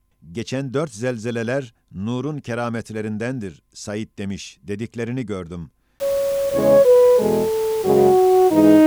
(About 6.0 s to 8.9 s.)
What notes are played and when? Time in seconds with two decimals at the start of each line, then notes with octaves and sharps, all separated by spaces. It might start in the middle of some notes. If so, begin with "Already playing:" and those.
Already playing: C#5
6.52 E2 C#3 E3 G#3 C#5
6.85 B4
7.18 E2 B2 G#3 A4
7.84 F#2 C#3 G#3 F#4
8.51 G#2 E3 G#3 D#4